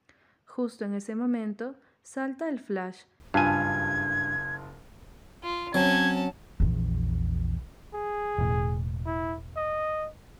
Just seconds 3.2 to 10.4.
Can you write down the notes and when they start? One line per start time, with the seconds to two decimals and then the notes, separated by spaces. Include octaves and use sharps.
3.34 F#1 G2 F4 G#5 A5 G#6
5.44 F4
5.74 F#3 C4 C#4 A5 G#6
6.60 A#1 E2
7.94 G#4
8.38 E1 A2
9.06 E4
9.57 D#5